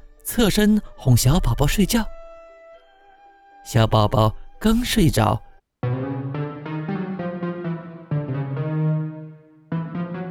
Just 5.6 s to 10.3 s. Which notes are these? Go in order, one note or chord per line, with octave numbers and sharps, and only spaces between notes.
B2
C3
C#3
D3
D#3
G3
F#3
F3
F3
E3
D3
C3
C#3
D#3
E3
F3
F#3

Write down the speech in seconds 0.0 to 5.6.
侧身哄小宝宝睡觉，小宝宝刚睡着，